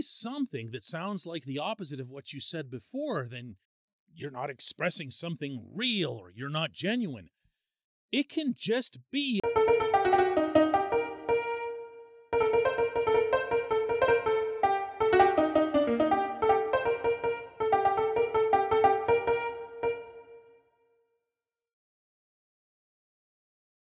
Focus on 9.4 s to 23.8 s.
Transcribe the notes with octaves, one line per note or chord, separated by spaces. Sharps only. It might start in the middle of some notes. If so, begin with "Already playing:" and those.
A#4
A4
A#4
A4
G4
F#4
G4
F#4
D#4
D#4
G4
A#4
A#4
A#4
A4
A#4
C5
A#4
A#4
A4
A#4
C5
A#4
A4
A#4
C5
A#4
A4
G4
A4
F#4
G4
D#4
D#4
D4
A#3
D#4
G4
A4
G4
C5
A#4
A#4
A#4
A4
G4
G4
A4
A#4
A4
G4
A4
G4
A#4
A#4
A#4